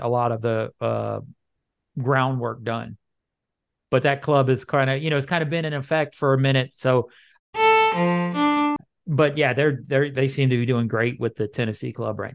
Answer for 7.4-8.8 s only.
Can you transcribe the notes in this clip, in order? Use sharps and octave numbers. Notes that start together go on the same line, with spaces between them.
A4
F3
D4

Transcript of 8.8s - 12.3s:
but yeah, they're they're they seem to be doing great with the Tennessee club right